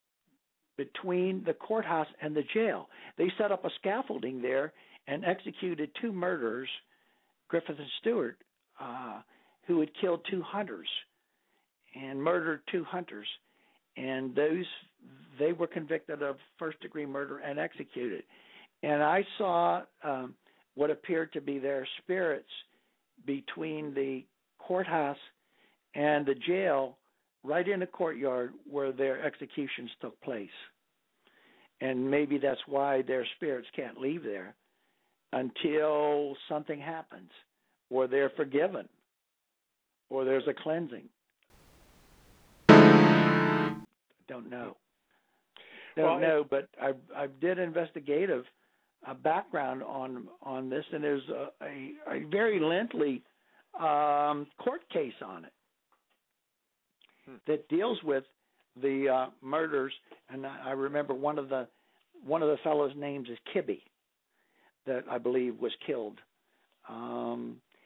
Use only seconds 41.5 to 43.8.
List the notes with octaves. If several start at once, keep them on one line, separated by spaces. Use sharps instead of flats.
D3 F3 G#3 A3 D#4 E4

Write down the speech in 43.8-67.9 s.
Don't know. Don't Well, know, but I I did investigative uh, background on on this, and there's a a, a very lengthy um, court case on it that deals with the uh, murders. And I, remember one of the one of the fellows' names is Kibby, that I believe was killed um,